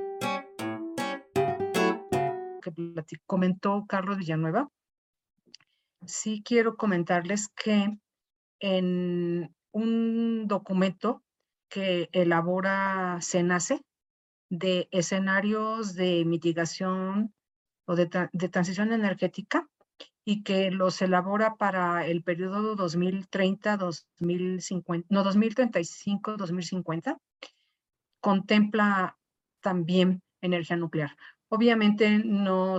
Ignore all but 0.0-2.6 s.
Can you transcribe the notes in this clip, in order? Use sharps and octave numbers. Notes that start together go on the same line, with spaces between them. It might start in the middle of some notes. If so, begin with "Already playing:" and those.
Already playing: G4
G3 C#4
A2
G3 C#4
C#3 G4
F#4
G4
F#3 A3 E4
C#3 F#4